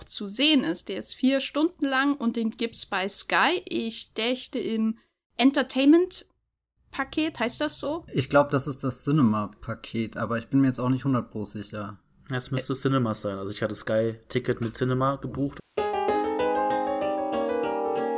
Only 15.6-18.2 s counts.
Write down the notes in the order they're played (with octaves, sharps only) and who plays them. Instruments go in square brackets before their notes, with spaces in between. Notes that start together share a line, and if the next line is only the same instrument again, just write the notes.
[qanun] G#3 [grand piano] G#4
[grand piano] G4
[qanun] C4 [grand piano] G#4
[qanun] D#4
[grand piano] A4
[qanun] G#3 [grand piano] B4
[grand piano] C5
[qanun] C4 D#4 [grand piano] C5
[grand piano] C#5
[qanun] G3 [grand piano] D5
[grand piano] C#5
[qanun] A#3 C#4 [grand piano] C#5
[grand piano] B4
[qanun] G3 [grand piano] A#4
[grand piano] A4
[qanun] A#3 C#4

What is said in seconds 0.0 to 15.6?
zu sehen ist. Der ist vier Stunden lang und den gibt's bei Sky. Ich dächte im Entertainment Paket, heißt das so? Ich glaube, das ist das Cinema-Paket, aber ich bin mir jetzt auch nicht 100% sicher. Es müsste Cinema sein. Also ich hatte Sky-Ticket mit Cinema gebucht